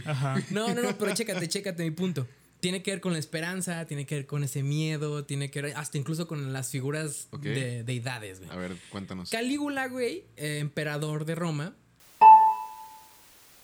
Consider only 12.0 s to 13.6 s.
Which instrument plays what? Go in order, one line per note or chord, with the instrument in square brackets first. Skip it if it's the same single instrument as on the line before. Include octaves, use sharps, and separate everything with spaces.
[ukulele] A5 B5